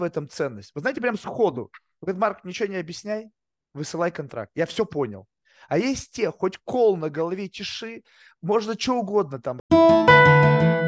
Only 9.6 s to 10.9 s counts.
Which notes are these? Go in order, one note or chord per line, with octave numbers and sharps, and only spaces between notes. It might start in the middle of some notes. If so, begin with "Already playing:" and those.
E4
A3
D3 B4
D3
A3
E3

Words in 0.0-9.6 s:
этом ценность. Вы знаете, прям сходу. Говорит, Марк, ничего не объясняй, высылай контракт. Я все понял. А есть те, хоть кол на голове чеши, можно что угодно там